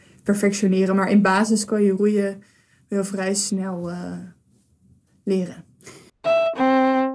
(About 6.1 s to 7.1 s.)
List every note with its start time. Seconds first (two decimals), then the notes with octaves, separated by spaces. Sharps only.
6.25 E5
6.57 C4